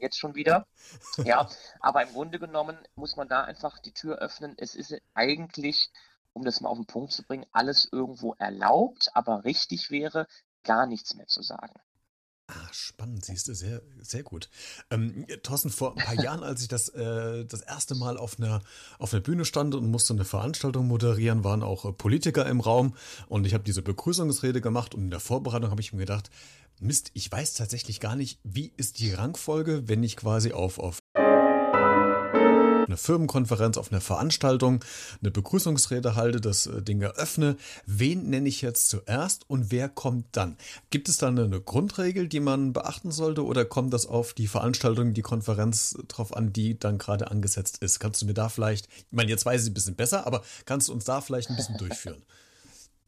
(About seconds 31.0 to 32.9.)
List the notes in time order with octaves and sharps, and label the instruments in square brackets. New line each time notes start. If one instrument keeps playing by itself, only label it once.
[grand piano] C4 C#4 G#4 D5 D#5
G#2 B4 E6 B6
D4
A#3 C#4 D#4 A4 A#4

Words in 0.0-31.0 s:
jetzt schon wieder? Ja, aber im Grunde genommen muss man da einfach die Tür öffnen. Es ist eigentlich um das mal auf den Punkt zu bringen, alles irgendwo erlaubt, aber richtig wäre, gar nichts mehr zu sagen. Ah, spannend, siehst du, sehr, sehr gut. Ähm, Thorsten, vor ein paar Jahren, als ich das, äh, das erste Mal auf einer, auf einer Bühne stand und musste eine Veranstaltung moderieren, waren auch äh, Politiker im Raum und ich habe diese Begrüßungsrede gemacht und in der Vorbereitung habe ich mir gedacht, Mist, ich weiß tatsächlich gar nicht, wie ist die Rangfolge, wenn ich quasi auf, auf